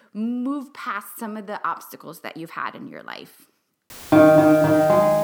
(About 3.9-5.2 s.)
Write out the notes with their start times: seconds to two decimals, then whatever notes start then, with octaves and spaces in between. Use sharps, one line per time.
4.12 D#3
4.38 D#3
4.64 D#3
4.90 G#3